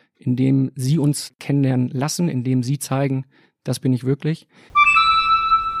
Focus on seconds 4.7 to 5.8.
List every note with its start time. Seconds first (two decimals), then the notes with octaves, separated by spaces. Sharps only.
4.75 D6
4.86 E7
4.96 E6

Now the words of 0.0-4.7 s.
indem Sie uns kennenlernen lassen, indem Sie zeigen, das bin ich wirklich.